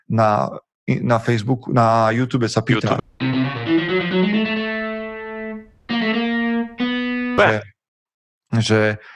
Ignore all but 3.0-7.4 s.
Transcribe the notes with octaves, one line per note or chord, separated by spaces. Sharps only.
C3
C3
C#3
A#2
E3
F3
F#3
F3
F#3
G#3
A3
A3
A3
A#3
A3
A#3
B3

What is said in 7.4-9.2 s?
Že, že